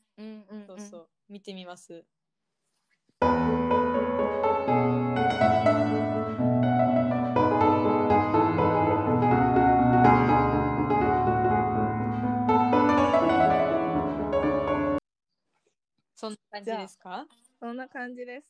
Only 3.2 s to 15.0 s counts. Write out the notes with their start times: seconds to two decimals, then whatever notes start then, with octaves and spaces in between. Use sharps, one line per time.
3.22 E2 B4
3.46 A3
3.70 A3 B4
3.94 A3 C#5
4.19 G#3 C#5
4.43 C#4 A4
4.67 B2 G#4
4.92 C#4
5.16 A3 F#5
5.30 F#5
5.41 A2 E5
5.65 D4 E5
5.90 A3
6.14 A3
6.38 B2
6.63 C#4 F#5
6.79 E5
6.87 B2
6.96 E5
7.11 B3 D5
7.36 G#2 B4
7.51 G#4
7.60 G#2 A4
7.85 G#3
8.10 G#2 G#4
8.34 E3 A4
8.58 G#2 B4
8.74 G#4
8.83 E3 A4
8.91 B4
9.06 B2 A4
9.22 G#4
9.31 C#2 F#4
9.56 C#2 F#4
9.79 B2
9.93 F#4
10.04 D2 G#4
10.29 D2 G#4
10.53 D2
10.78 D2
10.90 G#4
11.01 A2 F#4
11.27 A2 F#4
11.44 F#4
11.51 A2 G#4
11.75 A2
12.00 B3
12.23 B3
12.48 B3 A4
12.72 D4 B4
12.89 D5
12.97 C#4 C#5
13.13 E5
13.22 E3
13.29 F#5
13.40 E5
13.46 G#3 D5
13.59 E5
13.70 E3
13.94 D2
14.19 G#3
14.33 C#5
14.43 D3 D5
14.67 D4 C#5